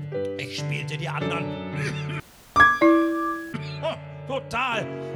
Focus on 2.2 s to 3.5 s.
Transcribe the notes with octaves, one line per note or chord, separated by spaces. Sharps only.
D6 G#6
E4 D5